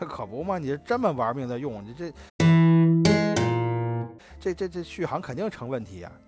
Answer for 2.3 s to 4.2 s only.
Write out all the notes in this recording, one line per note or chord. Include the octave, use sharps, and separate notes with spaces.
E3
G#3
A#2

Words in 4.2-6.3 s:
这这这续航肯定成问题啊、